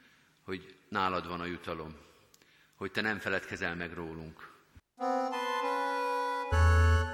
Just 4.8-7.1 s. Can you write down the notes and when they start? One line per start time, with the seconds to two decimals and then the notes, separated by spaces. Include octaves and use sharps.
5.00 B3 C4
5.32 B4 A5 C6
5.62 C#4 B4
6.52 E2 A4 C#5 F#6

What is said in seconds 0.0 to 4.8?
hogy nálad van a jutalom, hogy te nem feledkezel meg rólunk,